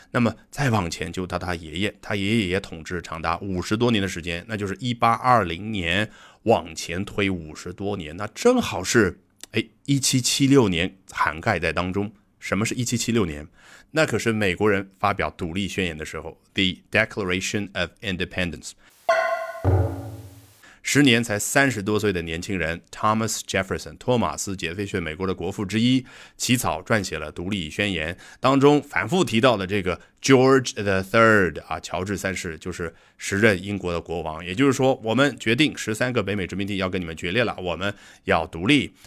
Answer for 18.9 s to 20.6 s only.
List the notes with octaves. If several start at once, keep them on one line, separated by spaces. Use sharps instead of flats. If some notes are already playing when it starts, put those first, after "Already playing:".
E5 C6 F6 F#6 A#6 B6
F#2 A2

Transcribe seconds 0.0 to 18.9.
那么再往前就到他爷爷，他爷爷也统治长达五十多年的时间，那就是一八二零年往前推五十多年，那正好是哎一七七六年涵盖在当中。什么是一七七六年？那可是美国人发表独立宣言的时候，The Declaration of Independence。